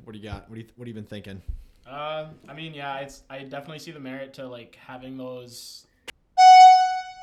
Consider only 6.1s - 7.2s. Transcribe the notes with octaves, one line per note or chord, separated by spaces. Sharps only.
F#5